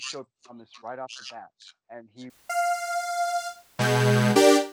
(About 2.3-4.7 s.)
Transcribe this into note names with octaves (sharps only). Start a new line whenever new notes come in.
F5
B2 G#3 G6
D4 G4 A#4 D5 G5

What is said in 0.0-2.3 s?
showed promise right off the bat, and he